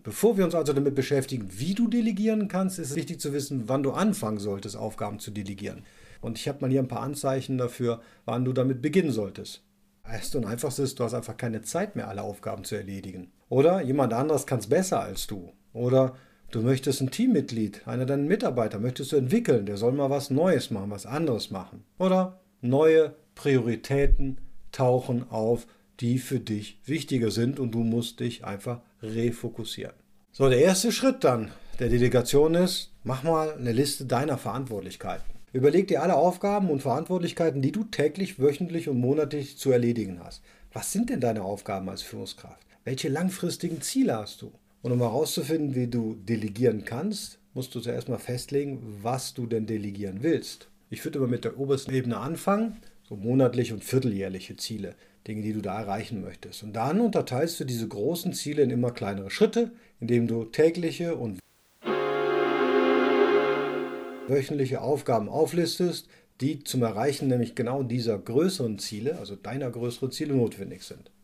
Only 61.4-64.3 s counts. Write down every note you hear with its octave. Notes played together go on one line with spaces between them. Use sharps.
D3 C4 F4 F#4 G#4 F5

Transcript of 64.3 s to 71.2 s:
wöchentliche Aufgaben auflistest, die zum Erreichen nämlich genau dieser größeren Ziele, also deiner größeren Ziele, notwendig sind.